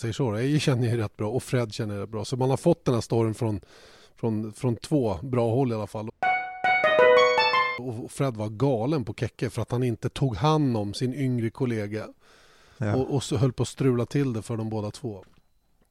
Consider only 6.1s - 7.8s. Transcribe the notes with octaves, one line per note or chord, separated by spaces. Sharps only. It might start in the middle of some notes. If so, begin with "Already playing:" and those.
F#5
F#5
D#5
B4
C#6
A5
C6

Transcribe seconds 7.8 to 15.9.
Och Fred var galen på Kekke för att han inte tog hand om sin yngre kollega. Ja. Och, och så höll på att strula till det för de båda två.